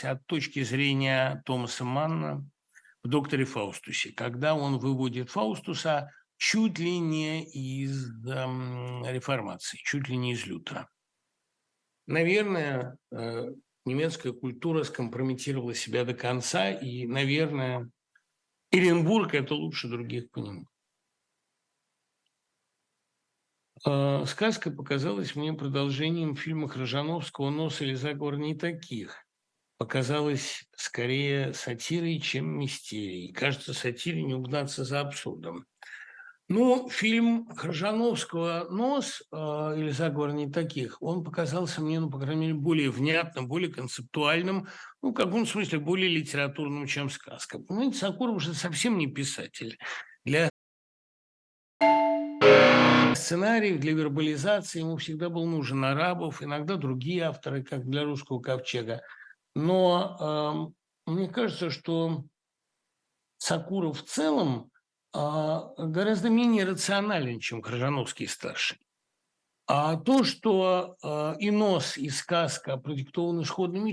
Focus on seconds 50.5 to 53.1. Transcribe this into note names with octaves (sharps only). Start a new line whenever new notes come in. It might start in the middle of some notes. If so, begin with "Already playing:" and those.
D4 E5 A5
B2 D#3 G#4 C5 D5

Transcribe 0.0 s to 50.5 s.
от точки зрения Томаса Манна в «Докторе Фаустусе», когда он выводит Фаустуса чуть ли не из эм, реформации, чуть ли не из Лютера. Наверное, э, немецкая культура скомпрометировала себя до конца, и, наверное, Оренбург это лучше других понимает. Э, сказка показалась мне продолжением фильма Крыжановского «Нос или заговор не таких». Показалась скорее сатирой, чем мистерией. Кажется, сатире не угнаться за абсурдом. Ну, фильм Крыжановского «Нос» э, или «Заговор не таких», он показался мне, ну, по крайней мере, более внятным, более концептуальным, ну, в каком смысле более литературным, чем сказка. Понимаете, Сакуров уже совсем не писатель. Для